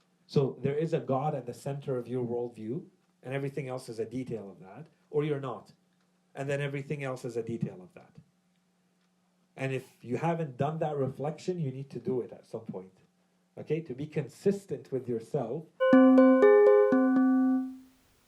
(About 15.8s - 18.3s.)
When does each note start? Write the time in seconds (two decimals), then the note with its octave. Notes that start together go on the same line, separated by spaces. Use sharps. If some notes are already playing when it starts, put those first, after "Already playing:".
Already playing: C5
15.93 C4
16.18 C5
16.42 G#4
16.67 C5
16.92 C4
17.16 C4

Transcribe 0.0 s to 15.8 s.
So there is a God at the center of your worldview, and everything else is a detail of that or you're not. And then everything else is a detail of that. And if you haven't done that reflection, you need to do it at some point. Okay? To be consistent with yourself,